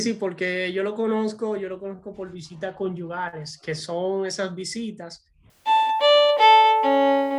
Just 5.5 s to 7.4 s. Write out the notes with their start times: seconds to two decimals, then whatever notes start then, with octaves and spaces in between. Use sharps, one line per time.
5.66 A5
6.01 D5
6.39 A4
6.83 C#4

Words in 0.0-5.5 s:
sí, porque yo lo conozco, yo lo conozco por visitas conyugales, que son esas visitas